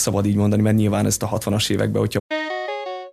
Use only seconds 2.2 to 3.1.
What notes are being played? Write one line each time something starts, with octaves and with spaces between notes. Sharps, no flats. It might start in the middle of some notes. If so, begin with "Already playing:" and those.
D#4 D#5
F#4
G#4 C#5
F#4